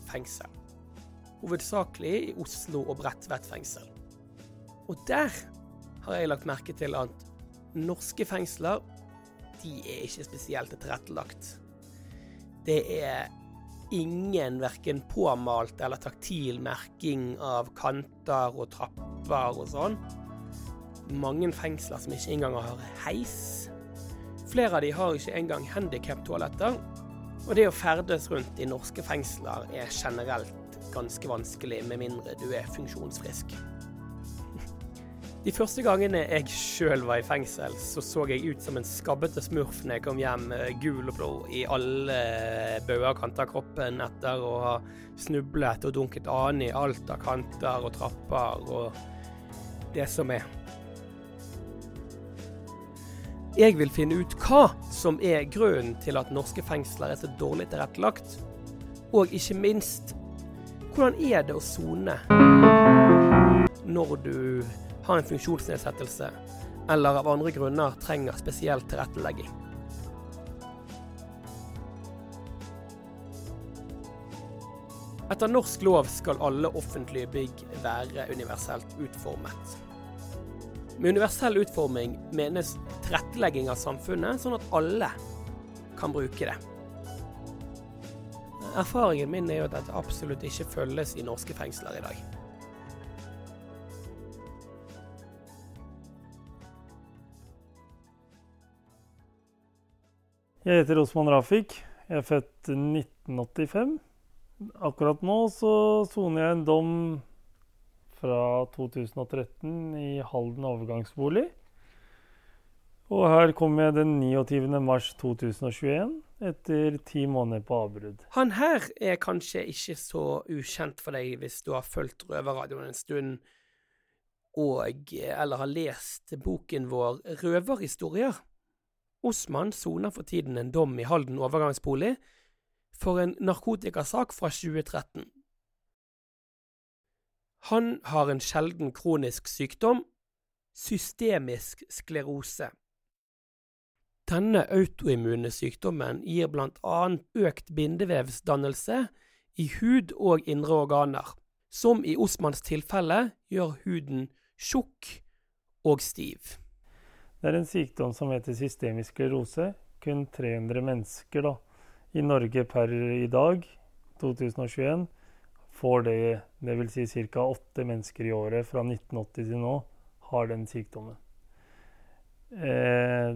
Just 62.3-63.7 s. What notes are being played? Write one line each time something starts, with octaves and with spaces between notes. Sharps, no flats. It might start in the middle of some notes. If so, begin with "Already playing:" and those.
Already playing: A1 G#3
C#3
A3
C3
F3
B1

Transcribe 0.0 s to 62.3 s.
fengsel. Hovedsakelig i Oslo og Bredtvet fengsel. Og der har jeg lagt merke til at norske fengsler, de er ikke spesielt tilrettelagt. Det er ingen verken påmalt eller taktil merking av kanter og trapper og sånn. Mange fengsler som ikke engang har heis. Flere av de har ikke engang handikaptoaletter. Og det å ferdes rundt i norske fengsler er generelt ganske vanskelig, med mindre du er funksjonsfrisk. De første gangene jeg sjøl var i fengsel, så så jeg ut som en skabbete smurf når jeg kom hjem gul og blå i alle bauger og kanter av kroppen etter å ha snublet og dunket annen i alt av kanter og trapper og det som er. Jeg vil finne ut hva som er grunnen til at norske fengsler er så dårlig tilrettelagt. Og ikke minst, hvordan er det å sone